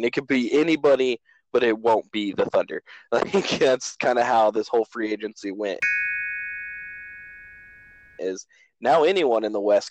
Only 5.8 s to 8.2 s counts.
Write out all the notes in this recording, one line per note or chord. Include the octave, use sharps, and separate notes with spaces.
F#6 G#6 A#6 C#7 D#7